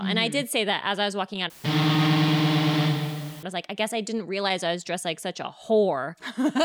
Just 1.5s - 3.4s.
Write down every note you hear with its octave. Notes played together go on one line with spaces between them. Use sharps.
D3 D#3